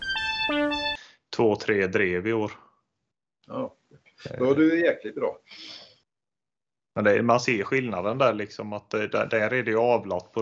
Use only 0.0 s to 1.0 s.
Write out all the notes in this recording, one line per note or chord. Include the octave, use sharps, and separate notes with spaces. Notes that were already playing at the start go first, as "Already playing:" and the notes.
G6
A5
D4
A5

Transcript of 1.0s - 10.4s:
två, tre drev i år. ja. Då är du jäkligt bra. Men det, man ser skillnaden där liksom att det, där, där är det avlat på